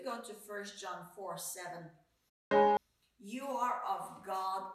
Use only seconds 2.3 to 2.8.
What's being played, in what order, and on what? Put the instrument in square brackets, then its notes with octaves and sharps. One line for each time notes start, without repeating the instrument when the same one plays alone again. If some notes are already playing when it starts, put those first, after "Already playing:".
[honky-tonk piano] G#3 [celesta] C#5 G#5 B5